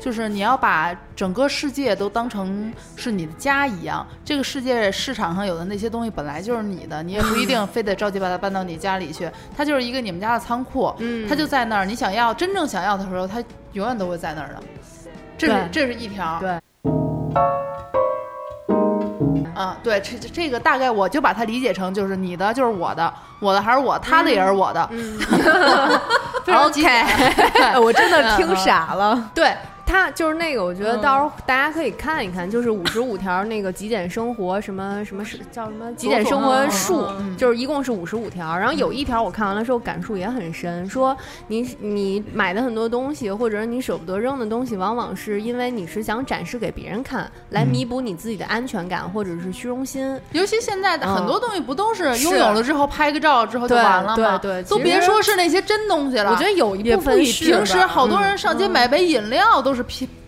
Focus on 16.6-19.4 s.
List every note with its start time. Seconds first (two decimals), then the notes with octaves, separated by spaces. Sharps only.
16.85 D#1 C3 D#4
17.36 C#5 F5 A5 C#6 E6
17.94 C5 D5 D#5 B5 C#6
18.69 G3 G#3 A#3 D#4 G4
19.20 C#2 D#3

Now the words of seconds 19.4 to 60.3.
啊，对，这这这个大概我就把它理解成就是你的就是我的，我的还是我，他的也是我的，非常极简哎 我真的听傻了。对。他就是那个，我觉得嗯。到时候大家可以看一看，就是五十五条那个极简生活什么什么是叫什么极简生活术，嗯就是一共是五十五条。然后有一条我看完了之后感触也很深，说你你买的很多东西，或者你舍不得扔的东西，往往是因为你是想展示给别人看，来弥补你自己的安全感或者是虚荣心。尤其现在的嗯。很多东西不都是拥有了之后拍个照之后就完了吗？对对都别说是那些真东西了，我觉得有一部分平时好多人上街买杯饮料都是拍